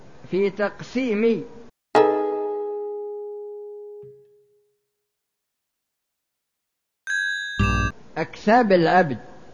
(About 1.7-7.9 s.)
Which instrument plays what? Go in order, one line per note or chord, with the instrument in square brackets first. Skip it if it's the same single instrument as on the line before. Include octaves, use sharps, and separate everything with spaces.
[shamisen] D#4 A4 B4 [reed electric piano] G#4
[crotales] G6 G#6
[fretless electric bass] A#1 G2 [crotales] D6 E7